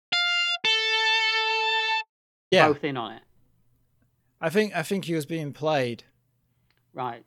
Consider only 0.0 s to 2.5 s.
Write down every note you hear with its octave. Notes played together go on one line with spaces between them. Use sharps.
F5
A4